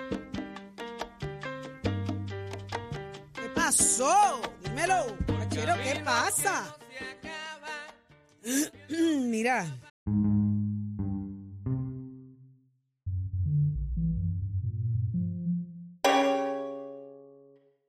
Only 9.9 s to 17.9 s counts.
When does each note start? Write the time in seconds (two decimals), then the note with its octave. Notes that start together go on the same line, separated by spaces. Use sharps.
10.07 G#2
10.24 G#2
10.99 G2
11.66 C3
13.06 F#2
13.33 F#2
13.46 D3
13.75 A#1
13.97 E3
14.17 F#2
14.42 G2
14.64 A#2
14.95 G2
15.14 F3
16.04 C#3 G4 C#5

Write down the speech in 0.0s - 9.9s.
¿Qué pasó? Dímelo. Achero, ¿qué pasa? Mira,